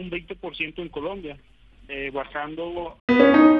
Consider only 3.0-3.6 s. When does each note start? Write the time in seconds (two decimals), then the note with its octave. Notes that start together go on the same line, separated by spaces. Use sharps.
3.09 B3
3.20 C#4
3.34 D#4